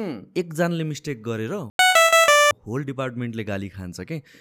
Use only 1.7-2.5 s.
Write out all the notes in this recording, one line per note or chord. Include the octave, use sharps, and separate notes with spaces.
F#5
E5
E5
D5